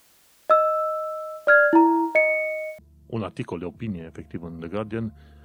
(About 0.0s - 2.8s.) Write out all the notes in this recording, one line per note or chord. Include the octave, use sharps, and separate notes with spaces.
D#5 E6
D5 F6 G#6
E4 A#5
D#5 C#7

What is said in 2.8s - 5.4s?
un articol de opinie, efectiv, în The Guardian,